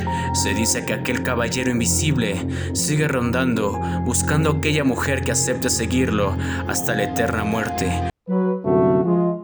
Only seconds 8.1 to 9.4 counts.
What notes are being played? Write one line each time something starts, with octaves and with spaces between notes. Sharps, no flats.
F#3 B4
C2 F#2 D3 A3 F#4
F3 G#3 F4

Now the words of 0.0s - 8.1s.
Se dice que aquel caballero invisible sigue rondando, buscando a aquella mujer que acepte seguirlo hasta la eterna muerte